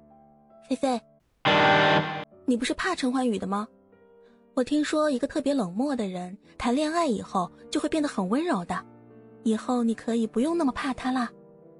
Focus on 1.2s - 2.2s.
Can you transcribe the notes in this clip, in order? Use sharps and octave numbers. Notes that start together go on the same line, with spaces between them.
D#3 G3 D4